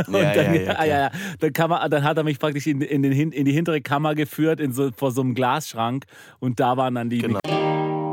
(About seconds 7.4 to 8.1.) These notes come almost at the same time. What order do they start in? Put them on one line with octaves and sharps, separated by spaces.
D#3 G3 A#3